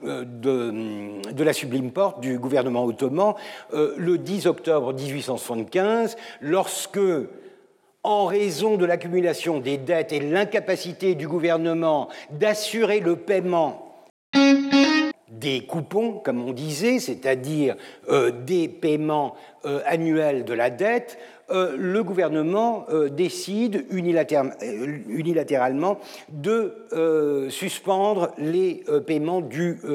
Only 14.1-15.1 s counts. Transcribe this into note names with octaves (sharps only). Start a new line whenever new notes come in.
C#4
C#4
D#4